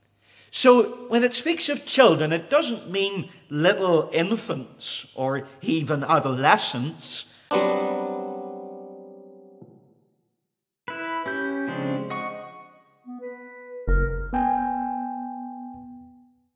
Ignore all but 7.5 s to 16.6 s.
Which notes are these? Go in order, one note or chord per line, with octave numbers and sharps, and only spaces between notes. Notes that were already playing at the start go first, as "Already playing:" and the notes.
F#3 G3 B3 C4 D4
E4 B4
C#4 G4 G6
C#3 F3 G#3 C4 D4
D#5 F#5 C#6
B3
B4
F#1 A#4
B3 G5 G#5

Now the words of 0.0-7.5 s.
So when it speaks of children, it doesn't mean little infants or even adolescents,